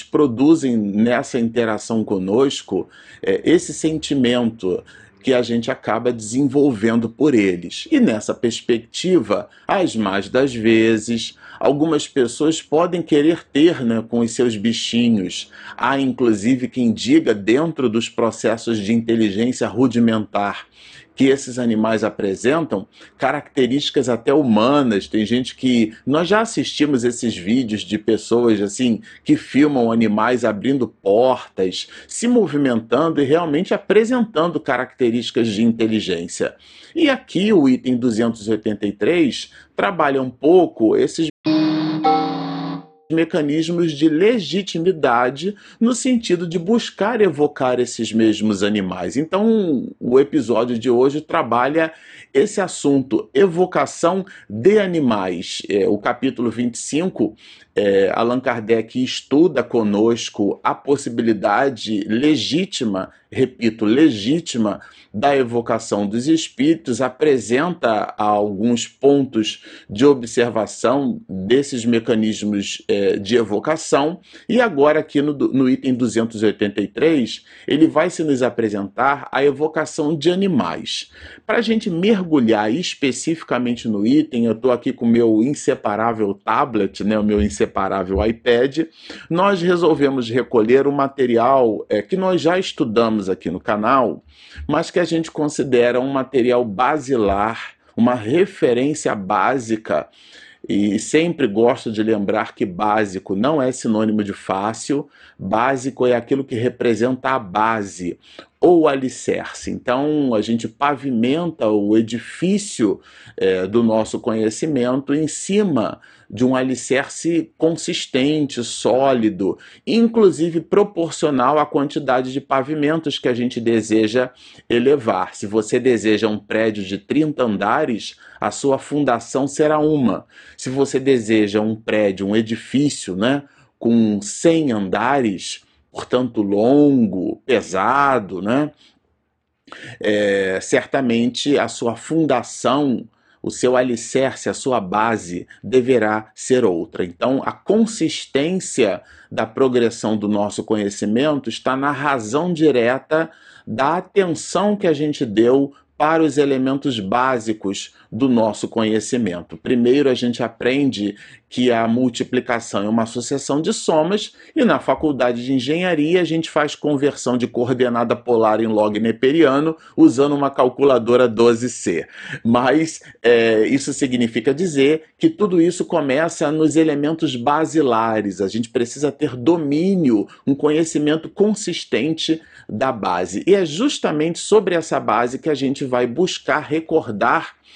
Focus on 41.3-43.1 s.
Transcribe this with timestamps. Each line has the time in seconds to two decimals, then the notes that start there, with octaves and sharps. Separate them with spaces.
41.46 D#3 E3 G3 D#4
42.04 E3 F#3 C#4 A#4 G5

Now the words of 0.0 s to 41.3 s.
produzem nessa interação conosco é, esse sentimento que a gente acaba desenvolvendo por eles. E nessa perspectiva, as mais das vezes, algumas pessoas podem querer ter né, com os seus bichinhos. Há inclusive quem diga dentro dos processos de inteligência rudimentar que esses animais apresentam características até humanas. Tem gente que nós já assistimos esses vídeos de pessoas assim que filmam animais abrindo portas, se movimentando e realmente apresentando características de inteligência. E aqui o item 283 trabalha um pouco esses